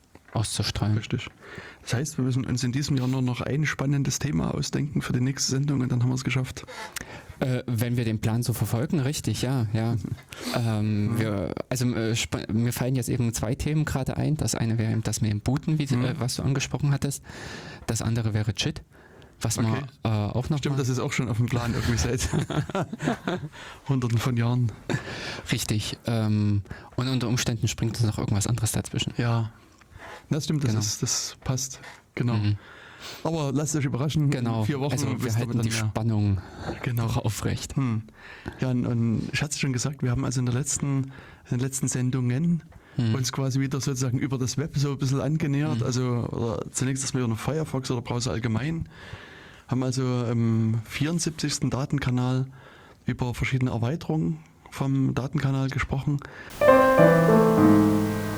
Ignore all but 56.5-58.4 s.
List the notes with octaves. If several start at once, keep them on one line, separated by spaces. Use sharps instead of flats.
D5
C4 C5
E3 D5
A3
G#2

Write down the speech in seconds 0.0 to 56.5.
auszustrahlen. richtig. Das heißt, wir müssen uns in diesem Jahr nur noch ein spannendes Thema ausdenken für die nächste Sendung und dann haben wir es geschafft. Äh, wenn wir den Plan so verfolgen, richtig, ja, ja. ähm, wir, also äh, mir fallen jetzt eben zwei Themen gerade ein. Das eine wäre eben das mit dem Booten, wie, Mhm. äh, was du angesprochen hattest. Das andere wäre Chit, was Okay. wir äh, auch noch Stimmt, mal, das ist auch schon auf dem Plan irgendwie seit hunderten von Jahren. richtig. Ähm, und unter Umständen springt uns noch irgendwas anderes dazwischen. Ja. Das stimmt, das, Genau. ist, das passt. Genau. Mhm. Aber lasst euch überraschen. Genau. In vier Wochen also wir halten die mehr. Spannung Genau. aufrecht. Hm. Ja, und, und ich hatte es schon gesagt, wir haben also in, der letzten, in den letzten Sendungen Hm. uns quasi wieder sozusagen über das Web so ein bisschen angenähert. Mhm. Also oder zunächst erstmal über Firefox oder Browser allgemein. Haben also im 74. Datenkanal über verschiedene Erweiterungen vom Datenkanal gesprochen.